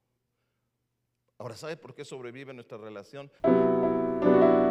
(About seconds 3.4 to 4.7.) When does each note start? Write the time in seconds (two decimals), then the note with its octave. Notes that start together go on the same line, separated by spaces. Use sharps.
3.44 C3 F#3 B3 E4
3.83 E4
4.22 C3 F#3 B3 D4
4.34 F#4
4.42 E4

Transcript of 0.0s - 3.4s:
Ahora, ¿sabe por qué sobrevive nuestra relación?